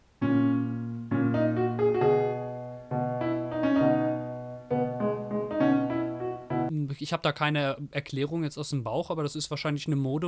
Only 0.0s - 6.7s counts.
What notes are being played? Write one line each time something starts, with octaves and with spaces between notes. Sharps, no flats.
A#2 C#4
A#2 C#4
D#4
F#4
G#4
F#4
B2 G#4
B2
E4
D#4
C#4
B2 D#4
B2 B3
G#3
G#3
D#4
B2 C#4
E4
F#4
B2 E4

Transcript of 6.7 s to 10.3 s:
ich habe da keine Erklärung jetzt aus dem Bauch, aber das ist wahrscheinlich eine Mode